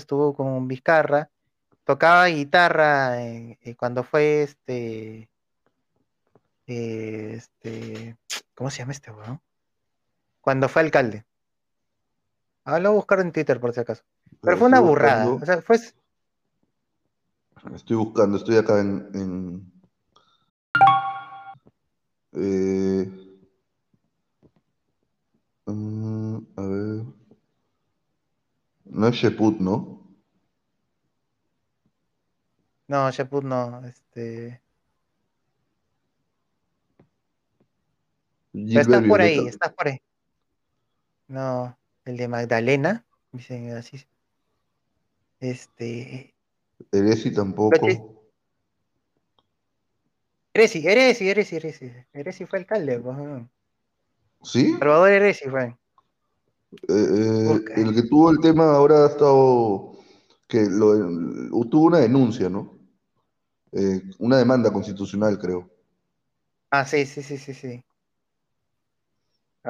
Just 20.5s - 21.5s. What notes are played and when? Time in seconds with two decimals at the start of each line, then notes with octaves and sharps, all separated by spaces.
20.75 F6
20.81 G5
20.87 C#6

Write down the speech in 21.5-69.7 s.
eh, mm, a ver. No es Sheput, ¿no? No, Sheput no, este, pero estás por ahí, estás por ahí. No, el de Magdalena, dicen así. Este, Eresi tampoco. Eresi, Eresi, Eresi, Eresi. Eresi fue alcalde, pues. ¿Sí? Salvador Eresi fue. Eh, eh, el que tuvo el tema ahora ha estado, que lo, tuvo una denuncia, ¿no? Eh, una demanda constitucional, creo. Ah, sí, sí, sí, sí, sí. A